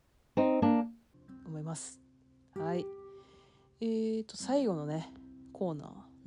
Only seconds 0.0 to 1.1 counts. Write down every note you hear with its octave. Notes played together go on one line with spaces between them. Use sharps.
C4 D#4
A#3 D4